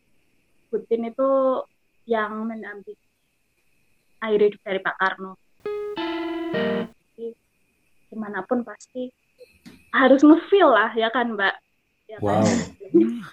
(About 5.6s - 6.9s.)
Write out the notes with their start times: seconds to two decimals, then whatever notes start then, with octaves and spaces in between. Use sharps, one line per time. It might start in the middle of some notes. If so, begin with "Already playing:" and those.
5.66 G#4
5.97 E4 F4 A5
6.53 F3 G3 A3 A#3 A#4 D#5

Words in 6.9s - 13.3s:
Jadi gimana pun pasti harus ngefeel lah ya kan Mbak. Ya kan? Wow.